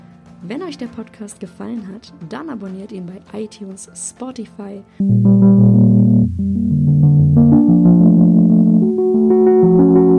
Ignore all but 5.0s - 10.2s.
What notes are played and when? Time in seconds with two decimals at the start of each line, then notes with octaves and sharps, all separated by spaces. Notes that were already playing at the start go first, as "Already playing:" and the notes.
Already playing: G3
5.09 A#2
5.25 G3
5.42 G3
5.58 A#2
5.74 A#3
5.90 G3
6.06 A#3
6.22 F2
6.39 G3
6.55 A#3
6.71 D3
6.87 D3
7.03 D3
7.20 F2
7.37 A#3
7.52 D4
7.68 F3
7.85 F3
8.01 A3
8.17 F3
8.33 A3
8.50 A3
8.66 A3
8.82 F#4
8.98 F#4
9.14 A3
9.30 F#4
9.47 F#4
9.63 F3
9.79 C#4
9.95 F#4